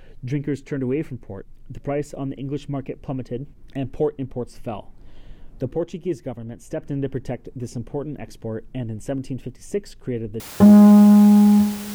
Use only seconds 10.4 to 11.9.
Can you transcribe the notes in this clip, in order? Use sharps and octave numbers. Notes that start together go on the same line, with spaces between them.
G#3